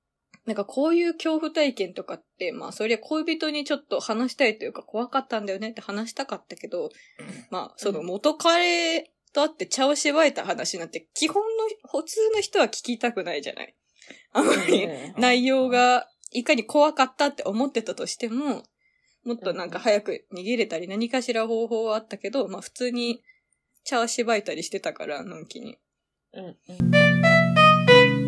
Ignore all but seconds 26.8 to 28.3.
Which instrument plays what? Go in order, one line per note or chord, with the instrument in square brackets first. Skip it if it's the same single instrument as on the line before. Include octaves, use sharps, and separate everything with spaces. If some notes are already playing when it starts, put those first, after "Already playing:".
Already playing: [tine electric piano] C3 F3 A#3
[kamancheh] D5
E5
D#5
[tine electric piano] C3 D#3 G#3 C#4 [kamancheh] B4